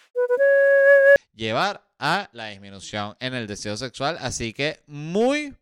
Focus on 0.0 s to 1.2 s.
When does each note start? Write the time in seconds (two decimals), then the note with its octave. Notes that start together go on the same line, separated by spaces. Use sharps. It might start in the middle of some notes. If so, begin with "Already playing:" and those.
0.16 B4
0.29 B4
0.38 C#5